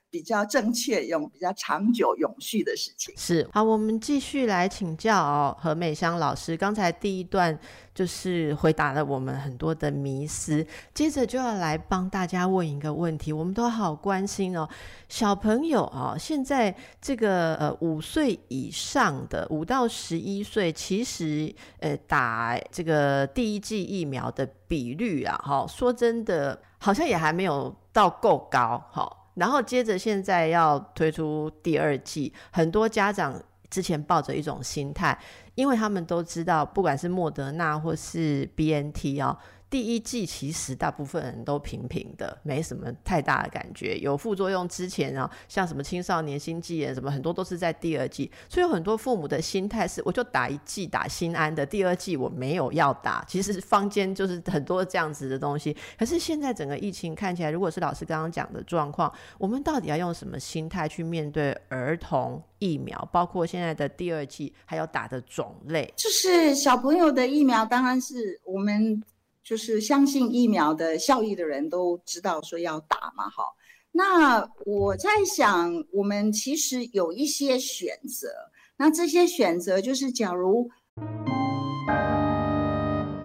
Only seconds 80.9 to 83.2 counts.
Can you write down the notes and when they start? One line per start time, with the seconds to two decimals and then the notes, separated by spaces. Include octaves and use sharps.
80.97 A2 D#4
81.27 C#3 G5 C6
81.88 D2 G2 A#3 D4 D#5 F5 G#5 G6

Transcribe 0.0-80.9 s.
比较正确、用比较长久、永续的事情是好。我们继续来请教哦何美香老师。刚才第一段就是回答了我们很多的迷思，接着就要来帮大家问一个问题。我们都好关心哦，小朋友啊，现在这个呃五岁以上的五到十一岁，其实呃打这个第一剂疫苗的比率啊，哈，说真的，好像也还没有到够高，哈。然后接着现在要推出第二季，很多家长之前抱着一种心态，因为他们都知道，不管是莫德纳或是 B N T 哦。第一季其实大部分人都平平的，没什么太大的感觉。有副作用之前啊，像什么青少年心肌炎什么，很多都是在第二季。所以有很多父母的心态是，我就打一季打心安的，第二季我没有要打。其实坊间就是很多这样子的东西。可是现在整个疫情看起来，如果是老师刚刚讲的状况，我们到底要用什么心态去面对儿童疫苗？包括现在的第二季还有打的种类，就是小朋友的疫苗，当然是我们。就是相信疫苗的效益的人都知道说要打嘛，哈。那我在想，我们其实有一些选择。那这些选择就是，假如，